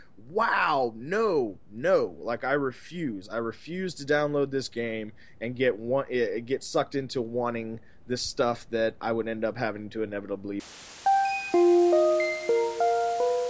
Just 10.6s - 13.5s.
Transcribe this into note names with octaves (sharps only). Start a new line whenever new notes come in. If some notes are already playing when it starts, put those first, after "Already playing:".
G5
D#7
F4
D#5
C7
A#4
F5
B4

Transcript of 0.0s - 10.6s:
Wow no no like i refuse i refuse to download this game and get one eh, get sucked into wanting this stuff that i would end up having to inevitably